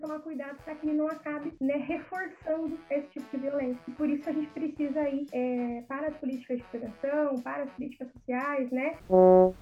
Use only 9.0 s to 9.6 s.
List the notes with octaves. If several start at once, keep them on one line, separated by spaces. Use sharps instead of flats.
F#3